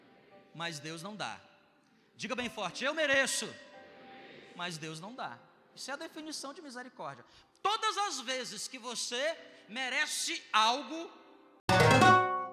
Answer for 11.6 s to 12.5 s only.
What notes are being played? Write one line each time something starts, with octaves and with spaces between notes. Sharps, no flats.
F#3
D#3
C4
F#4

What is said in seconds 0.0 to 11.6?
mas Deus não dá. Diga bem forte, eu mereço, mas Deus não dá. Isso é a definição de misericórdia. Todas as vezes que você merece algo